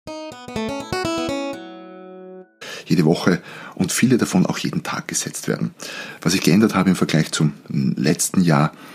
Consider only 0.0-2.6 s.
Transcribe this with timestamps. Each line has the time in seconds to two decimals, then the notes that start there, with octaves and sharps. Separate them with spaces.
0.07 D#4
0.32 B3
0.48 B3
0.56 A3
0.69 C#4
0.80 E4
0.93 F#4
1.05 E4
1.18 B3
1.29 C#4
1.53 F#3